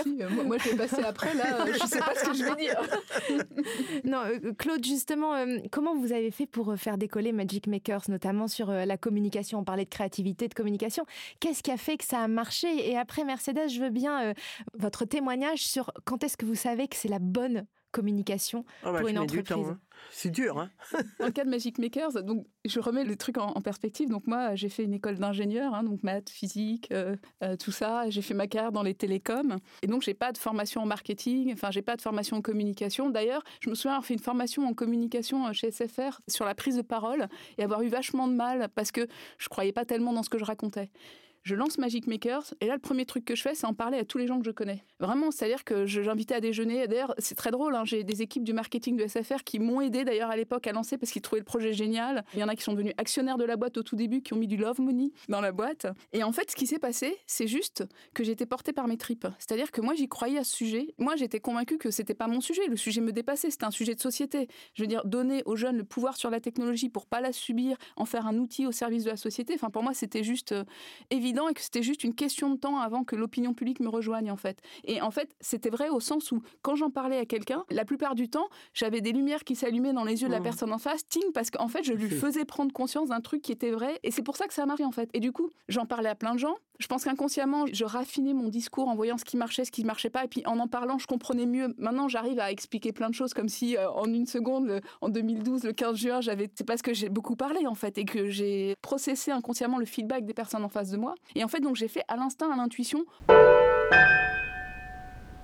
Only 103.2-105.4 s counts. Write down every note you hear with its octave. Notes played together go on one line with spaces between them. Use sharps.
A4 B4 D5
F#5 G6 A6 D#7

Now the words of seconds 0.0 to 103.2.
Euh, moi, je vais passer après, là, je sais pas ce que je vais dire. non, euh, Claude, justement, euh, comment vous avez fait pour faire décoller Magic Makers, notamment sur la communication? On parlait de créativité, de communication. Qu'est-ce qui a fait que ça a marché? Et après, Mercedes, je veux bien votre témoignage sur quand est-ce que vous savez que c'est la bonne communication oh bah, pour une entreprise. Hein. C'est dur. Hein Dans le cas de Magic Makers, donc, je remets le truc en, perspective. Donc moi, j'ai fait une école d'ingénieur, hein, donc maths, physique, euh, euh, tout ça. J'ai fait ma carrière dans les télécoms. Et donc, j'ai pas de formation en marketing, enfin, j'ai pas de formation en communication. D'ailleurs, je me souviens avoir fait une formation en communication euh, chez SFR sur la prise de parole et avoir eu vachement de mal parce que je croyais pas tellement dans ce que je racontais je lance Magic Makers et là le premier truc que je fais c'est en parler à tous les gens que je connais. Vraiment, c'est-à-dire que j'invitais à déjeuner. D'ailleurs, c'est très drôle, hein, j'ai des équipes du marketing de SFR qui m'ont aidé d'ailleurs à l'époque à lancer parce qu'ils trouvaient le projet génial. Il y en a qui sont devenus actionnaires de la boîte au tout début, qui ont mis du love money dans la boîte. Et en fait, ce qui s'est passé, c'est juste que j'étais portée par mes tripes. C'est-à-dire que moi j'y croyais à ce sujet. Moi, j'étais convaincue que c'était pas mon sujet. Le sujet me dépassait. C'était un sujet de société. Je veux dire, donner aux jeunes le pouvoir sur la technologie pour pas la subir, en faire un outil au service de la société. Enfin, pour moi, c'était juste euh, évident et que c'était juste une question de temps avant que l'opinion publique me rejoigne en fait. Et en fait, c'était vrai au sens où quand j'en parlais à quelqu'un, la plupart du temps, j'avais des lumières qui s'allumaient dans les yeux de la mmh. personne en face, ting, parce qu'en fait, je lui faisais prendre conscience d'un truc qui était vrai. Et c'est pour ça que ça marché en fait. Et du coup, j'en parlais à plein de gens. Je pense qu'inconsciemment, je raffinais mon discours en voyant ce qui marchait, ce qui ne marchait pas. Et puis en en parlant, je comprenais mieux. Maintenant, j'arrive à expliquer plein de choses comme si euh, en une seconde, en 2012, le 15 juin, j'avais. C'est parce que j'ai beaucoup parlé en fait et que j'ai processé inconsciemment le feedback des personnes en face de moi. Et en fait, donc j'ai fait à l'instinct, à l'intuition,